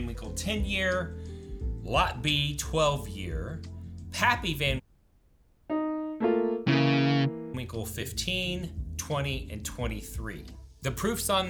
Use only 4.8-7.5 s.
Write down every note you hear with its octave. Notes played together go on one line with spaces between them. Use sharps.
D#4
A3 A#3 F4
C#3 E3 A#3